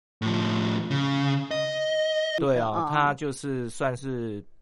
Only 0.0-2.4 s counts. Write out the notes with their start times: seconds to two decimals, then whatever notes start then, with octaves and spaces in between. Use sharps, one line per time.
0.22 A2 F3
0.91 C#3
1.51 D#5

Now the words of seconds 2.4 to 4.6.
对啊，它就是算是。